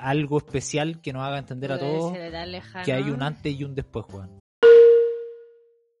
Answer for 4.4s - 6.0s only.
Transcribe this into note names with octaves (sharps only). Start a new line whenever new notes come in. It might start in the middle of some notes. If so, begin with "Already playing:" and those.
A#4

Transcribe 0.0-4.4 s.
algo especial que nos haga entender a todos que hay un antes y un después, weón.